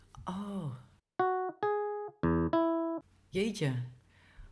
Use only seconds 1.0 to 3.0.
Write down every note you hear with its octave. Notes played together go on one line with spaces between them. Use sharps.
F#4
G#4
E2
E4